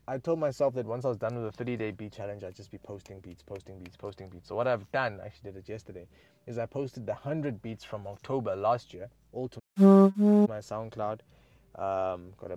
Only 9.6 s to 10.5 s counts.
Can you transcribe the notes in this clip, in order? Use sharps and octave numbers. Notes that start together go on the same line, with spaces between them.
G3
G#3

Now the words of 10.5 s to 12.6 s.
my SoundCloud. Um, got a